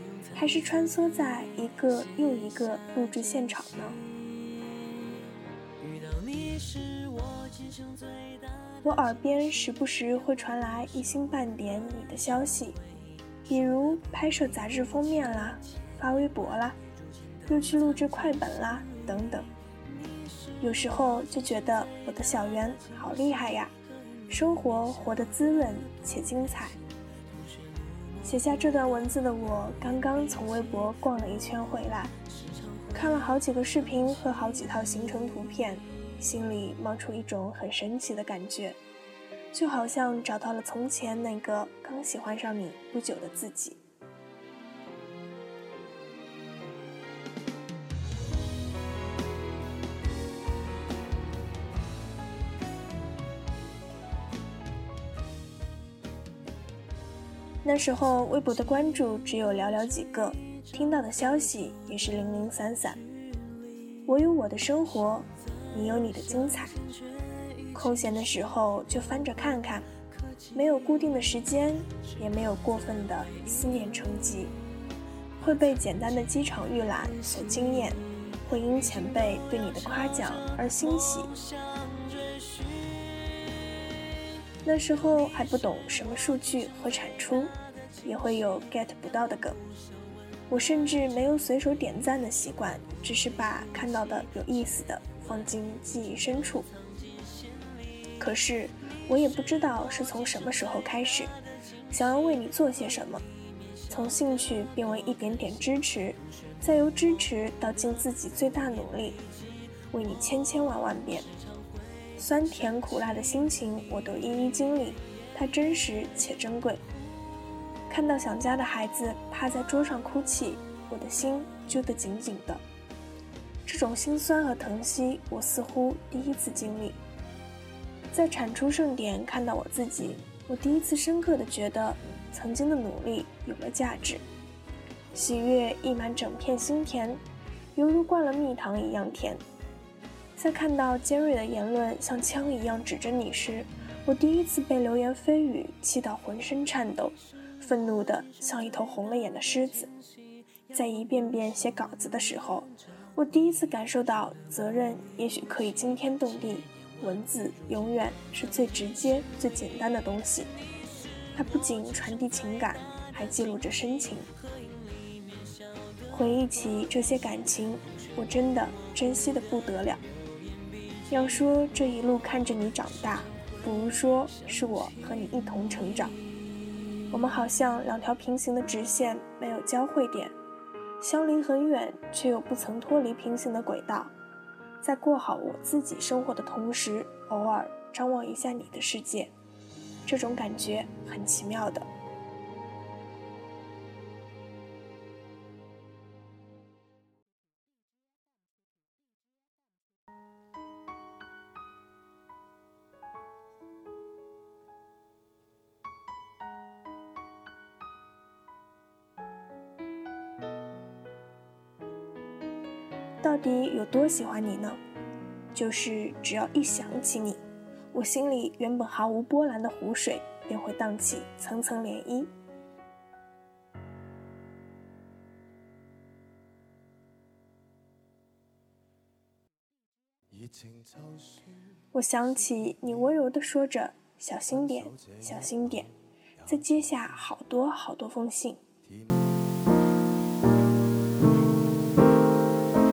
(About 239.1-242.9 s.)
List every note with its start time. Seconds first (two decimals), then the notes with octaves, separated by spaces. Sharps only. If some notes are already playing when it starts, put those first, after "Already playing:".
Already playing: C3 F3 A3
239.66 F3 A#3 D#4
240.43 A#2 G3 A#3 D#4
241.20 C3 D#3 A3
241.97 D#3 A3 C4 G4 A#4
242.74 A3 C4 D#4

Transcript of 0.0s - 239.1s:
还是穿梭在一个又一个录制现场呢？我耳边时不时会传来一星半点你的消息，比如拍摄杂志封面啦，发微博啦，又去录制快本啦，等等。有时候就觉得我的小圆好厉害呀，生活活得滋润且精彩。写下这段文字的我，刚刚从微博逛了一圈回来，看了好几个视频和好几套行程图片，心里冒出一种很神奇的感觉，就好像找到了从前那个刚喜欢上你不久的自己。那时候微博的关注只有寥寥几个，听到的消息也是零零散散。我有我的生活，你有你的精彩。空闲的时候就翻着看看，没有固定的时间，也没有过分的思念成疾，会被简单的机场预览所惊艳，会因前辈对你的夸奖而欣喜。那时候还不懂什么数据和产出，也会有 get 不到的梗。我甚至没有随手点赞的习惯，只是把看到的有意思的放进记忆深处。可是我也不知道是从什么时候开始，想要为你做些什么，从兴趣变为一点点支持，再由支持到尽自己最大努力，为你千千万万遍。酸甜苦辣的心情，我都一一经历，它真实且珍贵。看到想家的孩子趴在桌上哭泣，我的心揪得紧紧的。这种心酸和疼惜，我似乎第一次经历。在产出盛典看到我自己，我第一次深刻的觉得，曾经的努力有了价值，喜悦溢满整片心田，犹如灌了蜜糖一样甜。在看到尖锐的言论像枪一样指着你时，我第一次被流言蜚语气到浑身颤抖，愤怒的像一头红了眼的狮子。在一遍遍写稿子的时候，我第一次感受到责任也许可以惊天动地，文字永远是最直接、最简单的东西。它不仅传递情感，还记录着深情。回忆起这些感情，我真的珍惜的不得了。要说这一路看着你长大，不如说是我和你一同成长。我们好像两条平行的直线，没有交汇点，相离很远，却又不曾脱离平行的轨道。在过好我自己生活的同时，偶尔张望一下你的世界，这种感觉很奇妙的。到底有多喜欢你呢？就是只要一想起你，我心里原本毫无波澜的湖水便会荡起层层涟漪。我想起你温柔的说着“小心点，小心点”，再接下好多好多封信，